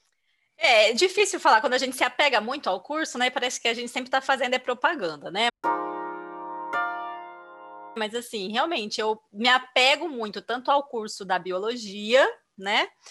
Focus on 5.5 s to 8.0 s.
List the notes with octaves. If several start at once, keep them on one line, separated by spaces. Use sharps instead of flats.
F3 G#3 D#4 A#4 D5
D5 F5